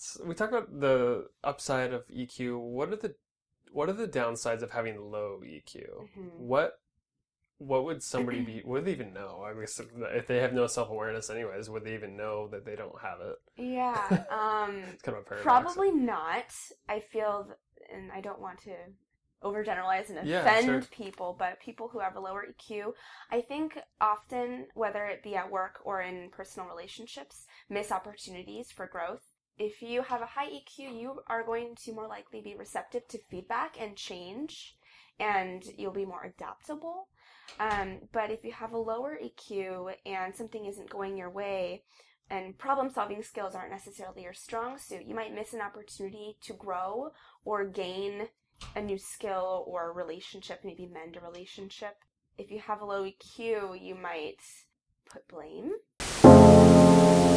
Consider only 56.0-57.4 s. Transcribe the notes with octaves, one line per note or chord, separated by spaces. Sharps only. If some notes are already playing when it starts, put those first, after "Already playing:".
F2 C#3 F3 A3 C4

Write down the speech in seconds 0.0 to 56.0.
we talked about the upside of EQ? What are the what are the downsides of having low EQ? Mhm. What what would somebody be? Would they even know? I guess if they have no self awareness, anyways, would they even know that they don't have it? Yeah. Um, It's kind of a paradox. Probably not. I feel, and I don't want to overgeneralize and Yeah, offend sure. people, but people who have a lower EQ, I think often, whether it be at work or in personal relationships, miss opportunities for growth if you have a high EQ, you are going to more likely be receptive to feedback and change, and you'll be more adaptable. Um, but if you have a lower EQ and something isn't going your way, and problem solving skills aren't necessarily your strong suit, you might miss an opportunity to grow or gain a new skill or relationship, maybe mend a relationship. If you have a low EQ, you might put blame,